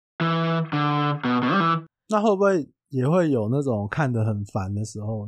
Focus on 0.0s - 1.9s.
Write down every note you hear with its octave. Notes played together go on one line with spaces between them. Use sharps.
E3
D3
B2
B2
G3
E3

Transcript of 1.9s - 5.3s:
那会不会也会有那种看得很烦的时候？